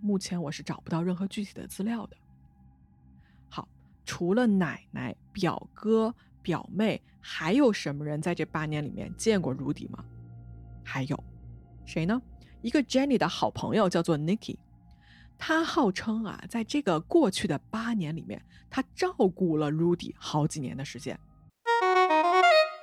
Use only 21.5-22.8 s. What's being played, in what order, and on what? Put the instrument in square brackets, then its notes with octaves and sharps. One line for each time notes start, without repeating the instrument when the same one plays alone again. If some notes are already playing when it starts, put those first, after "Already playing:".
[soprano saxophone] A#4
F#4
F#4
D#4
F4
F#4
F5
D#5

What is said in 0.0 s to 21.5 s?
目前我是找不到任何具体的资料的。除了奶奶、表哥、表妹，还有什么人在这八年里面见过 Rudy 吗？还有谁呢？一个 Jenny 的好朋友叫做 Nikki，他号称啊，在这个过去的八年里面，他照顾了 Rudy 好几年的时间。